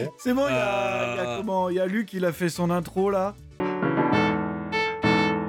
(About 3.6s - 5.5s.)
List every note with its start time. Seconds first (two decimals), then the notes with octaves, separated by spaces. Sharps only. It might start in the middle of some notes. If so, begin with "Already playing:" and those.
Already playing: D3 F#3
3.82 C#3 E3
3.97 B2 D3
4.12 E2 G#2 A4
4.72 A4
5.03 E2 G#2 A4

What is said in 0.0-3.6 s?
C'est bon, il y, a, Euh. il y a comment Il y a Luc, il a fait son intro là.